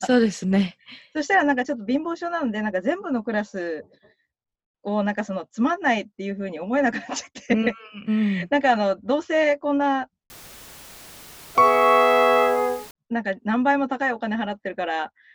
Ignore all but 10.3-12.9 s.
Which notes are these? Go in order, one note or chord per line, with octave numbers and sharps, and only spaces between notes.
B3 G#4 E5 C#6